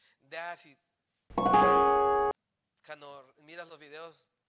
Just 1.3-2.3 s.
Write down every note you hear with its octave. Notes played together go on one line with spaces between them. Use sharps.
C#6
F#5
G#4
C#5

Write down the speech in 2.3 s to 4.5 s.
cuando miras los videos,